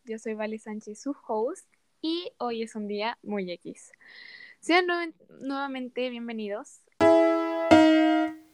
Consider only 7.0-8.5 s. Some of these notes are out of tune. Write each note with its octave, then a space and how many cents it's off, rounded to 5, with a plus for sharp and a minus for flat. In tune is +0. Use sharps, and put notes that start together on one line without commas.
E4 +0 G#4 +0
D#4 +25 F5 +0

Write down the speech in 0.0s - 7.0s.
Yo soy Vale Sánchez, su host y hoy es un día muy X. Sean nuevamente bienvenidos.